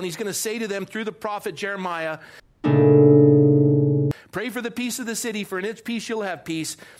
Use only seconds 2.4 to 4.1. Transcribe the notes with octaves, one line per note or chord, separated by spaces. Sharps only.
A#2 C#3 A3 A#3 D4 D#4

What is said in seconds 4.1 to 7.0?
pray for the peace of the city, for in its peace you'll have peace.